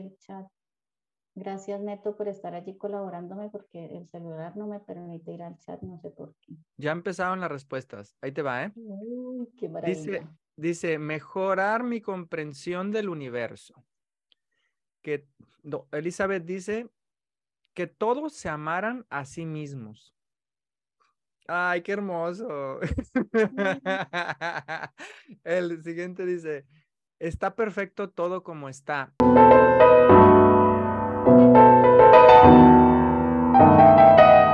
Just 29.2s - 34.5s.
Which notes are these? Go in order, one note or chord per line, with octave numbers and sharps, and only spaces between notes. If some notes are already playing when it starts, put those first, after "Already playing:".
Already playing: E2 B2 F#3 C4 A4 B4
A4 C5
A4 C5
B4 D#5
G2 F#3 A3
B2 F#3 B3 C5 E5
A4 C5
B4
A4 C5
B4 D#5
F#5 A5
E2 D#3 F#3
G5
G2 D#3 A3 D#5 F#5
E5 G5
E5 G5
D#5 F#5